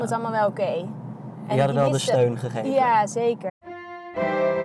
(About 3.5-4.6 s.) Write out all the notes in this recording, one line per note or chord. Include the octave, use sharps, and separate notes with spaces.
F4
E3 G3 D#4 G4 C5 E5